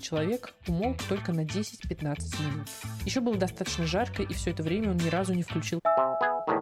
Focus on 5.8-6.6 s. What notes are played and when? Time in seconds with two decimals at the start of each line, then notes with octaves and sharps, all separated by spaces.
5.85 E5 G#5 E6
5.97 C3
6.21 B3 G#4
6.47 E2 A2 D#3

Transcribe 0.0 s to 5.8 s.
человек умолк только на 10-15 минут. Еще было достаточно жарко, и все это время он ни разу не включил